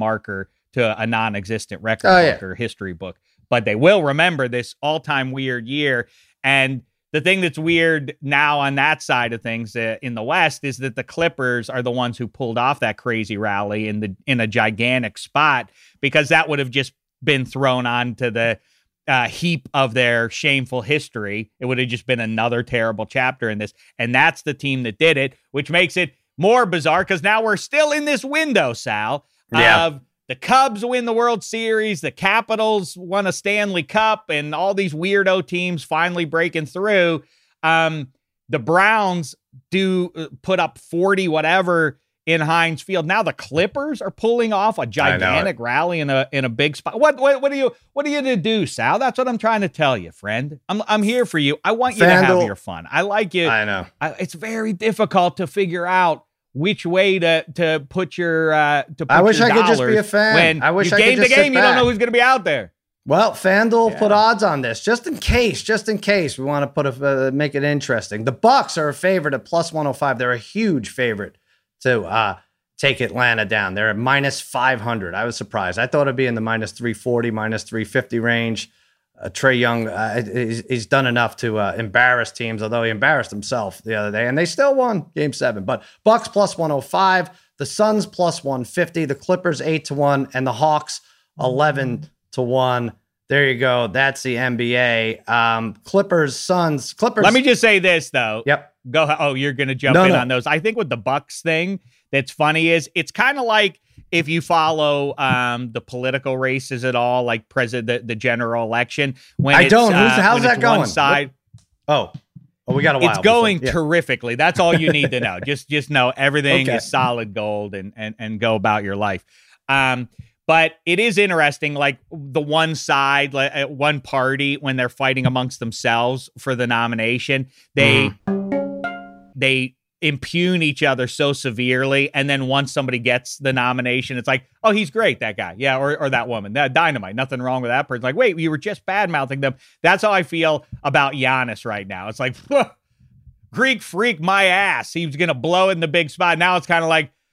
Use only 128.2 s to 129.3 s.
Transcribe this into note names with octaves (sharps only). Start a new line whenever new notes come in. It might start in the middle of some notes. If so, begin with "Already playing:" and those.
G3
C#4
F5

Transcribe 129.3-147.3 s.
they impugn each other so severely, and then once somebody gets the nomination, it's like, oh, he's great, that guy, yeah, or or that woman, that dynamite, nothing wrong with that person. Like, wait, you were just bad mouthing them. That's how I feel about Giannis right now. It's like. Greek freak my ass. He was to blow in the big spot. Now it's kind of like,